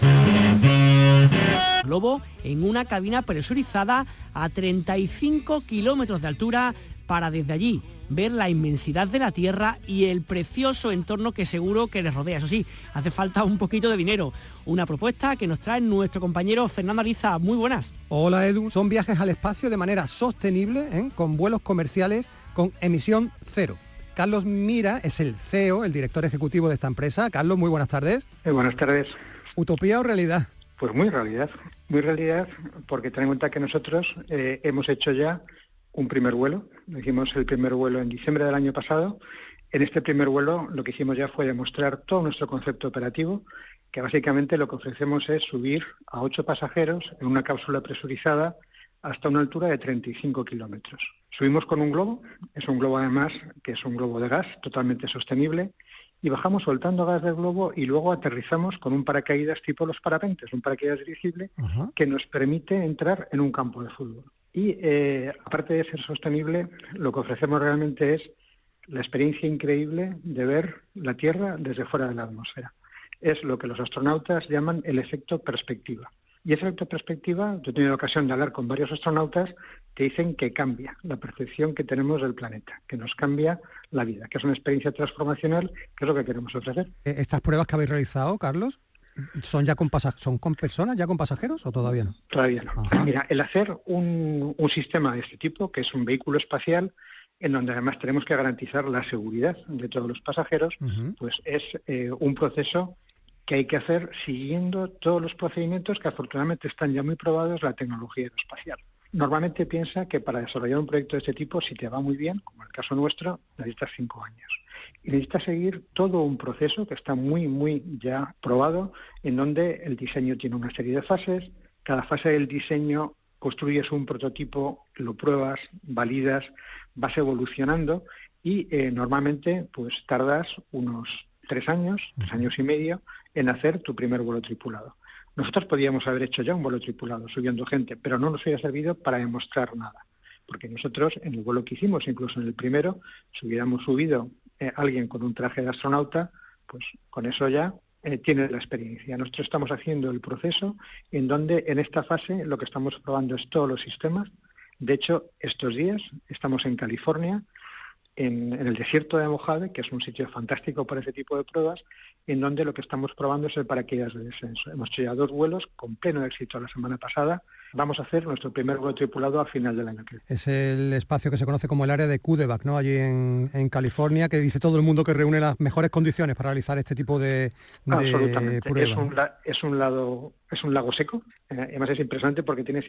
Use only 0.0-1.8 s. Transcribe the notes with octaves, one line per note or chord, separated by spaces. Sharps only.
C#2
G#2 G3
C#3 C#5
E2 G3
F#4